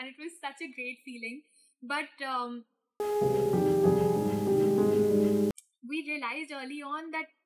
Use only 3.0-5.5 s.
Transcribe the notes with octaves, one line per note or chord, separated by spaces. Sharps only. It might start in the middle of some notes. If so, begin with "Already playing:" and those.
Already playing: G#4
C#2 C3 G3
F2 D#3 G3 G4
F2 C3 G3 G#4
G#2 G3
C2 C3 D#3 G3 G4
G#3
G#2 G3 G#3
G#3
G#2 G3